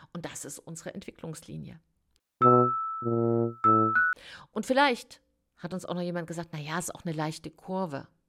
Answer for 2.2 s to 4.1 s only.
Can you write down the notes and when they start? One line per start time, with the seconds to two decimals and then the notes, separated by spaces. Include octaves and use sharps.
2.41 B2 E6
3.03 A#2
3.64 A2 E6
3.95 F#6